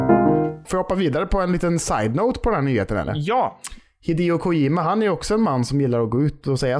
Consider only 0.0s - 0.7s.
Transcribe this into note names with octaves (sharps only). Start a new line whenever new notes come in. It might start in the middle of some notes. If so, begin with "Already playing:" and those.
Already playing: C2
G#3 F4
D#3